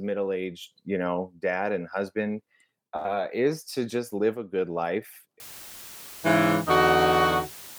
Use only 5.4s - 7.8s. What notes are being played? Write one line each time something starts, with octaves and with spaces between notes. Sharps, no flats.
G#2 C#3 E3
E2 D3 D#4 F#4